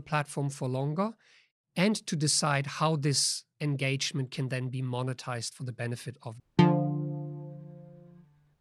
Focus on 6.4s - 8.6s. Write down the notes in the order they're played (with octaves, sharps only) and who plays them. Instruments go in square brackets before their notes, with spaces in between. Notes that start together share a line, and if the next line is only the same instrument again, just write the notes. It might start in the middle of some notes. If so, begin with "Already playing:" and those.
[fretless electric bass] D3 [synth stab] F3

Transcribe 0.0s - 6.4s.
platform for longer, and to decide how this engagement can then be monetized for the benefit of